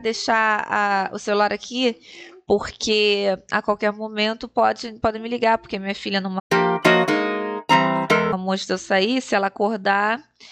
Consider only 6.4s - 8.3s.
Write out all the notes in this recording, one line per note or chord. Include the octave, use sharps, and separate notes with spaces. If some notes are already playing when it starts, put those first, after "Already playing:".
F3 A#3 G4
F3 A#3 F#4 C#5 D#5
G#3 A#3 D#4
E3 G3 C4 A#5
E2 G#3 A4 A#4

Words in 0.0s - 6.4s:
deixar a- o celular aqui, porque a qualquer momento pode, pode me ligar, porque minha filha